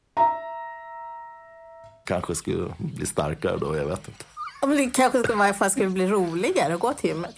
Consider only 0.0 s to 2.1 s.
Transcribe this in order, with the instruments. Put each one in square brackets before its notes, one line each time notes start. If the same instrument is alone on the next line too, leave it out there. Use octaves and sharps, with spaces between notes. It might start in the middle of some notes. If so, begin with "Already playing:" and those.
[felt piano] E5 A#5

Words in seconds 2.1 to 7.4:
Kanske skulle bli starkare då, jag vet inte. Om det kanske skulle, i varje fall skulle bli roligare att gå till gymmet.